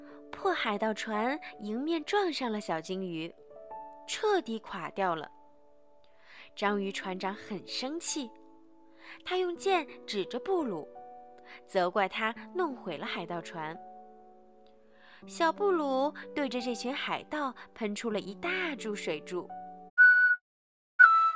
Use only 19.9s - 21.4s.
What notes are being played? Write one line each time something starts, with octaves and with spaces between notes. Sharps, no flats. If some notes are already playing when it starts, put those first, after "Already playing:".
F#6
F#6
E6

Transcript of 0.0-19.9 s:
破海盗船迎面撞上了小鲸鱼，彻底垮掉了。章鱼船长很生气，他用剑指着布鲁，责怪他弄毁了海盗船。小布鲁对着这群海盗喷出了一大柱水柱，